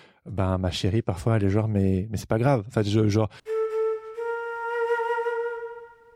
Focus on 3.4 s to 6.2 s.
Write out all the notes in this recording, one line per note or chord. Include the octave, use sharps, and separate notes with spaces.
A4
A4
A#4